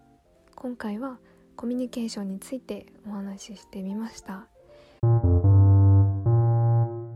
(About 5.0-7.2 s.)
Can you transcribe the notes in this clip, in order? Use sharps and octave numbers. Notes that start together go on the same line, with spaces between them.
A#2
F2
G2
A#2